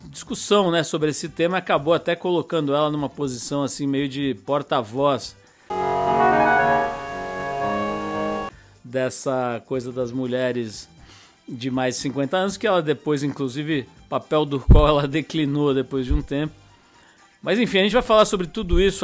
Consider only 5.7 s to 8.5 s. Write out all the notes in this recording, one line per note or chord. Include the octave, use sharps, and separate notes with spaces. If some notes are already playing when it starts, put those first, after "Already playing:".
Already playing: F#2 G#4
C#3
D#2 G#4
F#4
C#3 D#4
G#5
F#5
D#2 C#5
C#3
F#2
C#3
G#2 C#5
D#3
G#2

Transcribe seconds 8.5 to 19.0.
dessa coisa das mulheres de mais de 50 anos, que ela depois, inclusive, papel do qual ela declinou depois de um tempo. Mas enfim, a gente vai falar sobre tudo isso